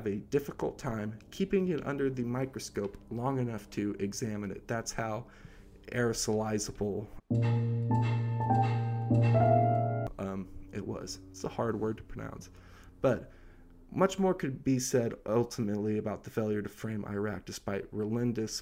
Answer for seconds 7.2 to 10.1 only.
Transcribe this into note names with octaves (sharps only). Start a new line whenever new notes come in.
A#2
A#2 A5
A5
A#2 G5
A#2
E5
F5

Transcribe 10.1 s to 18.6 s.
um, it was. It's a hard word to pronounce. But much more could be said ultimately about the failure to frame Iraq despite relentless